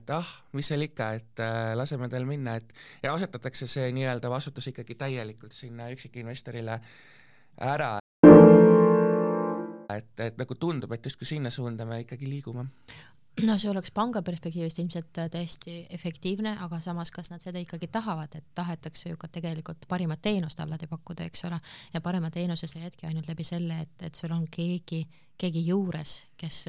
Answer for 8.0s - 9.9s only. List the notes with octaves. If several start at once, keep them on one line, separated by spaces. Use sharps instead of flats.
E3 F3 A3 D4 A#4 C5